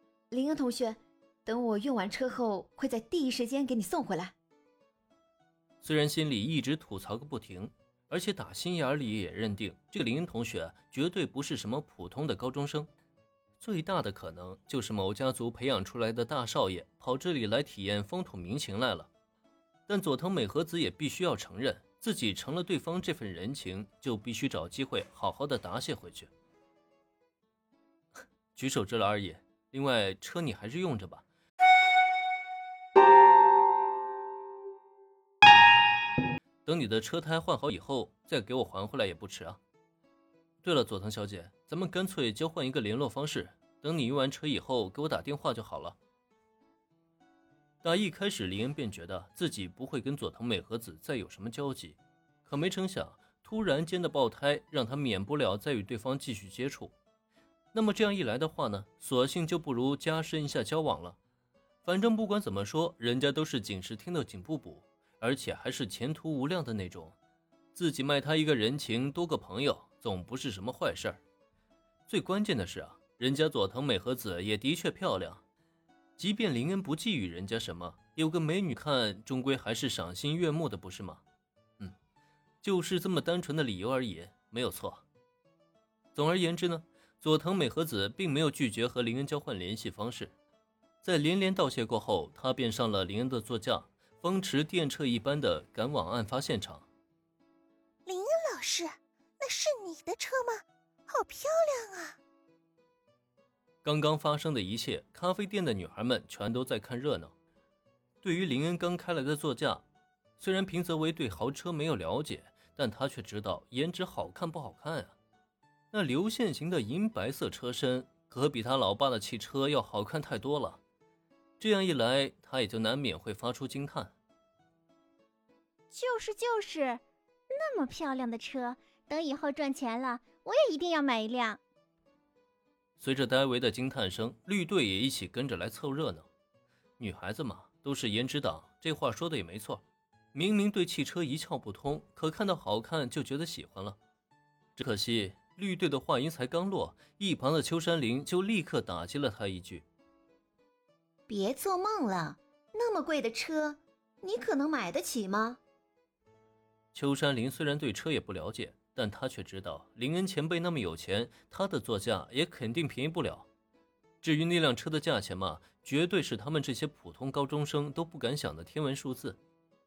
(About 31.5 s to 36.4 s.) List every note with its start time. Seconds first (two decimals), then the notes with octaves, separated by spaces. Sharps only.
31.60 F#5
32.96 G4 C5 A5 A#5
35.42 G#5 A#5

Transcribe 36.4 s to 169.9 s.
等你的车胎换好以后再给我还回来也不迟啊。对了，佐藤小姐，咱们干脆交换一个联络方式，等你用完车以后给我打电话就好了。打一开始，林恩便觉得自己不会跟佐藤美和子再有什么交集，可没成想，突然间的爆胎让他免不了再与对方继续接触。那么这样一来的话呢，索性就不如加深一下交往了。反正不管怎么说，人家都是锦时听的锦布补，而且还是前途无量的那种，自己卖他一个人情，多个朋友，总不是什么坏事儿。最关键的是啊，人家佐藤美和子也的确漂亮。即便林恩不觊觎人家什么，有个美女看，终归还是赏心悦目的，不是吗？嗯，就是这么单纯的理由而已，没有错。总而言之呢，佐藤美和子并没有拒绝和林恩交换联系方式，在连连道谢过后，他便上了林恩的座驾，风驰电掣一般的赶往案发现场。林恩老师，那是你的车吗？好漂亮啊！刚刚发生的一切，咖啡店的女孩们全都在看热闹。对于林恩刚开来的座驾，虽然平泽唯对豪车没有了解，但他却知道颜值好看不好看啊。那流线型的银白色车身，可比他老爸的汽车要好看太多了。这样一来，他也就难免会发出惊叹：“就是就是，那么漂亮的车，等以后赚钱了，我也一定要买一辆。”随着戴维的惊叹声，绿队也一起跟着来凑热闹。女孩子嘛，都是颜值党，这话说的也没错。明明对汽车一窍不通，可看到好看就觉得喜欢了。只可惜绿队的话音才刚落，一旁的秋山林就立刻打击了他一句：“别做梦了，那么贵的车，你可能买得起吗？”秋山林虽然对车也不了解，但他却知道林恩前辈那么有钱，他的座驾也肯定便宜不了。至于那辆车的价钱嘛，绝对是他们这些普通高中生都不敢想的天文数字。